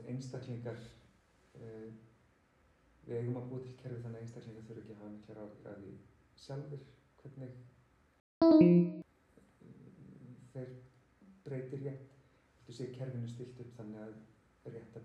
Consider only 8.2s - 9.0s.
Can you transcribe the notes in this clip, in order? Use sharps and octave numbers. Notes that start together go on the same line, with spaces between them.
E4
D#4
F3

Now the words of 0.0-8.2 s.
einstaklingar uh, við eigum að búa til kerfi þannig að einstaklingar þurfi ekki að hafa mikla ráðir að því sjálfur hvernig